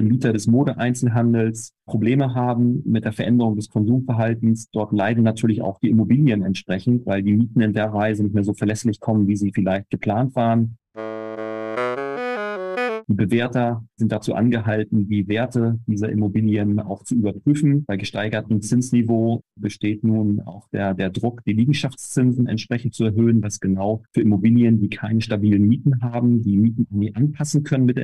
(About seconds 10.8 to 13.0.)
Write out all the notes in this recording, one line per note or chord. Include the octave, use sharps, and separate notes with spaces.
A2
A2
B2
C#3
B3
G#3
F#3
B3
A3